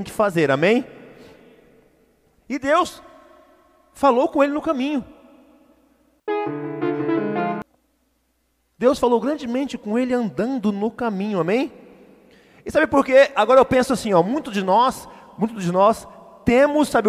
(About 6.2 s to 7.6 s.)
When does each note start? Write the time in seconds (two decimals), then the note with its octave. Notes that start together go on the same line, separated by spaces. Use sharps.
6.28 E4 G#4
6.46 D3
6.64 E4
6.81 D3 F4
7.00 D3
7.08 E4
7.17 G#3
7.35 F3 F4